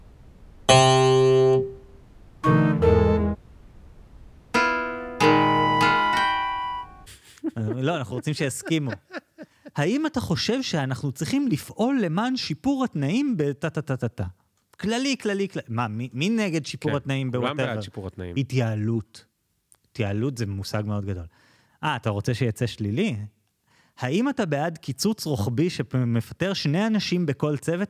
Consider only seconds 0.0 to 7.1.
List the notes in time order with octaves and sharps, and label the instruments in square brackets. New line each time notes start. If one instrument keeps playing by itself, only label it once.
[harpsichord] C3
[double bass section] B2 D3 A3 [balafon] E3 C#6 [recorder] D#4
[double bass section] E2 G#2 G#3 [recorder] A4 [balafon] A#4
[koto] B3 E4 F4
[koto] A#2 D#3 G#3 [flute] B5
[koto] G#3 F4 F#5
F#4 G5